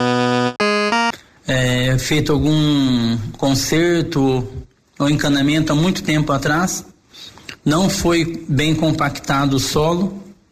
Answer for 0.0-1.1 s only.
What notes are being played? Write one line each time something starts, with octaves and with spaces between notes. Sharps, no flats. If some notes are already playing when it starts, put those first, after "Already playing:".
Already playing: B2 B3
G#3 G#4
A#3 A#4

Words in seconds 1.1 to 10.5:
é, feito algum conserto ou encanamento há muito tempo atrás. Não foi bem compactado o solo